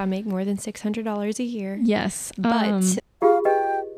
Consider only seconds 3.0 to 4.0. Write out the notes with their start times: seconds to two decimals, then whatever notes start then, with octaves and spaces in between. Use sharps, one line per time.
3.22 F4 G4 G#4 F5
3.45 G4 B4 D#5 G5